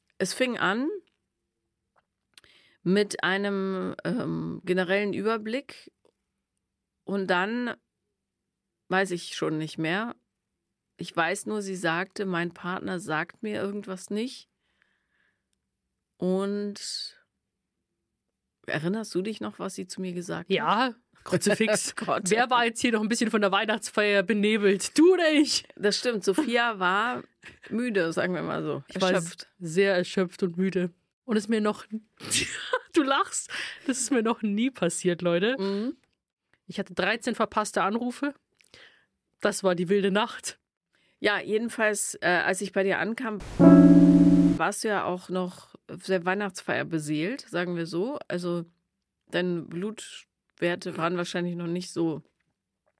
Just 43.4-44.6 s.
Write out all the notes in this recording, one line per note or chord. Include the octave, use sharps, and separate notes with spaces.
F3 C#4 D4 E4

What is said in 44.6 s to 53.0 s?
warst du ja auch noch sehr Weihnachtsfeier beseelt, sagen wir so. Also deine Blutwerte waren wahrscheinlich noch nicht so,